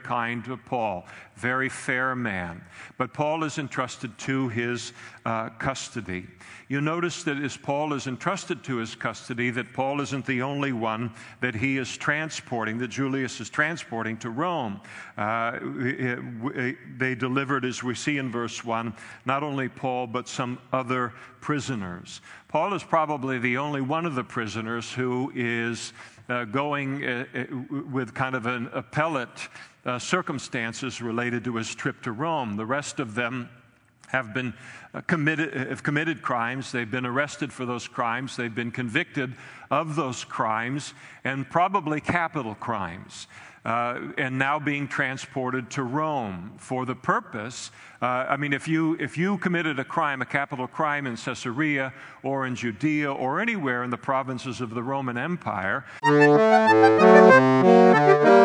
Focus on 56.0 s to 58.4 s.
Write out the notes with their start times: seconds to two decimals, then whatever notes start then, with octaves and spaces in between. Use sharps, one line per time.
56.04 D3 A#5
56.20 A5
56.35 A3
56.52 F#5
56.66 A2 A5
56.83 G5
56.98 F#3 A3 D#5
57.14 D5
57.29 C3 C5
57.61 F#3 A#3
57.92 D3 A4
58.07 G4
58.23 G3 A#3 D#4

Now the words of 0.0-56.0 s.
kind to Paul. Very fair man. But Paul is entrusted to his uh, custody. You notice that as Paul is entrusted to his custody, that Paul isn't the only one that he is transporting, that Julius is transporting to Rome. Uh, they delivered, as we see in verse 1, not only Paul, but some other prisoners. Paul is probably the only one of the prisoners who is uh, going uh, uh with kind of an appellate uh, circumstances related to his trip to Rome. The rest of them have been committed, have committed crimes. They've been arrested for those crimes. They've been convicted of those crimes and probably capital crimes uh, and now being transported to Rome for the purpose. Uh, I mean, if you, if you committed a crime, a capital crime in Caesarea or in Judea or anywhere in the provinces of the Roman Empire,